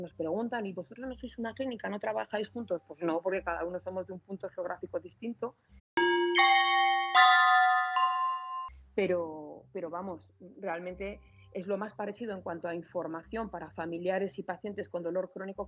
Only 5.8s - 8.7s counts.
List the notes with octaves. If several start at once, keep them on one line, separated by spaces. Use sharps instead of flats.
F4
G5 C#6 A#6 C7 C#7 G7
F#5 C6 D#6 F6 A6 B6
C6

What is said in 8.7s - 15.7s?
pero, pero vamos, realmente es lo más parecido en cuanto a información para familiares y pacientes con dolor crónico